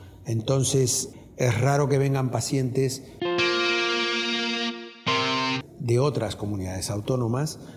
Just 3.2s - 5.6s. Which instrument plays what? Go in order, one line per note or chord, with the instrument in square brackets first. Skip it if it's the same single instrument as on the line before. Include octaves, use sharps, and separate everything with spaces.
[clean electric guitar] F4 C5
[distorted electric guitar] A#3
[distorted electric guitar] C3 [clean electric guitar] A#4 C6